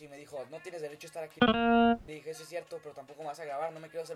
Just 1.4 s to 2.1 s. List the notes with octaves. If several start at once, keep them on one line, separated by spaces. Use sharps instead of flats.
B3
A3
A#3